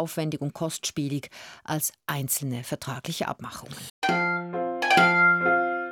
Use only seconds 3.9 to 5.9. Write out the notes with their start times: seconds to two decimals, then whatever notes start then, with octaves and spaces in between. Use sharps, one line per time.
4.03 G5
4.09 F3 F5
4.53 C4 F4
4.82 G#5
4.90 G5
4.97 F3 F5
5.41 C4 F4